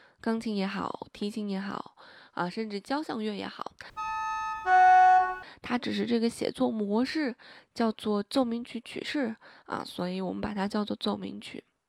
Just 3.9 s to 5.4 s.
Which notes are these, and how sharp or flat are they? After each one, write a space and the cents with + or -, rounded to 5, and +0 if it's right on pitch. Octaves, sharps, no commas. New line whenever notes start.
A5 +0 D#6 +35
F#4 +0 F#5 +0 A5 -45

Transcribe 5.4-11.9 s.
它只是这个写作模式叫做奏鸣曲曲式啊，所以我们把它叫做奏鸣曲。